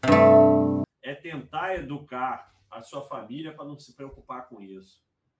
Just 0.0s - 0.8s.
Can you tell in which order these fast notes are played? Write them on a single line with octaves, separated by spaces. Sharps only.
C3 G2 A3